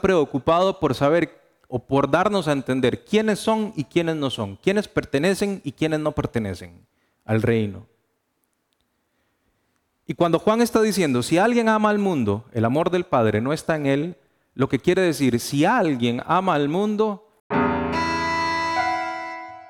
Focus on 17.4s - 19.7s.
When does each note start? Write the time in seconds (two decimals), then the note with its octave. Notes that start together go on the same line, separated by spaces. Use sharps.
17.50 E2 G2 C#3
17.93 E4
18.76 F5 F#5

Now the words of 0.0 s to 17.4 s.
preocupado por saber o por darnos a entender quiénes son y quiénes no son, quiénes pertenecen y quiénes no pertenecen al reino. Y cuando Juan está diciendo, si alguien ama al mundo, el amor del Padre no está en él, lo que quiere decir, si alguien ama al mundo,